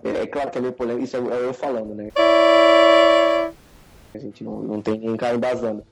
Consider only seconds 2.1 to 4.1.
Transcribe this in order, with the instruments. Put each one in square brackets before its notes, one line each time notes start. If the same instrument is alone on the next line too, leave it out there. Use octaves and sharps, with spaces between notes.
[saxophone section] E4 C#5 D5